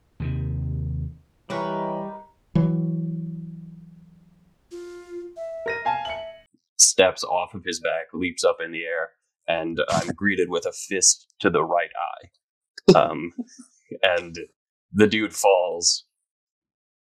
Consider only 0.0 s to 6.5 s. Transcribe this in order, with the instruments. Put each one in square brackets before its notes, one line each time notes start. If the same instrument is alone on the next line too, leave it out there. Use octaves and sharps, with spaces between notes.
[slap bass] D#2 C3 D#3
[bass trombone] E3 [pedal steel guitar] G3 G4 C#6 [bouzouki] D#4 A#4 B4 [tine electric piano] C#5
[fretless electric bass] E3 F#3
[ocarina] F4
E5
[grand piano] A#4 A#6 D#7
F5 G#5 A5
[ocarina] E5 [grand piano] C#7 F#7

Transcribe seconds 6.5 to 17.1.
steps off of his back, leaps up in the air, and I'm greeted with a fist to the right eye. Um, and the dude falls,